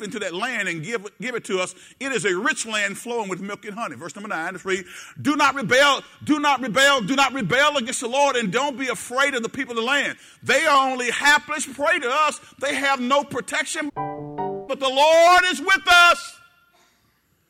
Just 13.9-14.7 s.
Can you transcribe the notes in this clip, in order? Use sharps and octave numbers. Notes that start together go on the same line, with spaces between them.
D3 G5 B5
D3
G3 F#5 A#5